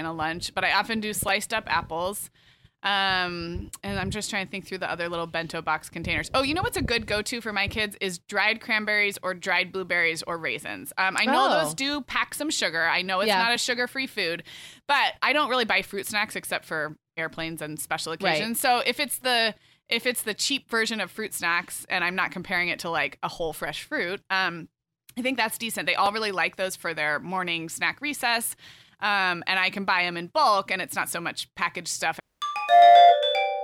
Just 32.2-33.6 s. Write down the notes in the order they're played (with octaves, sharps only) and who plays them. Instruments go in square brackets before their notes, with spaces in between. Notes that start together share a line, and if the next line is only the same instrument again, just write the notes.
[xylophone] D6
G#5
[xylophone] D5 [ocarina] F5
[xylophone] D5
C5
B4
C5
G5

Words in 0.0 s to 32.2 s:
a lunch, but I often do sliced up apples. Um, and I'm just trying to think through the other little bento box containers. Oh, you know what's a good go-to for my kids is dried cranberries or dried blueberries or raisins. Um, I know Oh. those do pack some sugar. I know it's Yeah. not a sugar-free food, but I don't really buy fruit snacks except for airplanes and special occasions. Right. So if it's the if it's the cheap version of fruit snacks, and I'm not comparing it to like a whole fresh fruit, um, I think that's decent. They all really like those for their morning snack recess. Um, and I can buy them in bulk, and it's not so much packaged stuff.